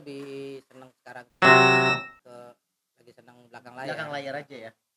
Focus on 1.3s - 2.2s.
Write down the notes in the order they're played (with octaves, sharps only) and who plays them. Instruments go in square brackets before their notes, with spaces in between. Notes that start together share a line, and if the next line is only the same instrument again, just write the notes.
[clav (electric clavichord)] C3 F#3 [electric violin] E6 A#6